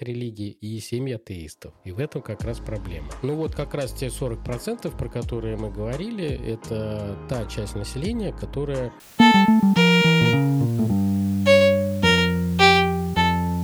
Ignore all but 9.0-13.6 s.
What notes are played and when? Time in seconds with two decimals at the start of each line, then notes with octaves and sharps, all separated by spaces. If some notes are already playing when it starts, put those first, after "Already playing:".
9.19 A#3 A4
9.34 G3
9.48 A3
9.62 G3
9.76 F3 A#4
10.04 E3
10.21 A#2
10.33 C#3
10.61 A#2
10.79 A2
10.90 G2
11.46 C#5
12.03 F2 A#4
12.59 G4
13.16 F2 A4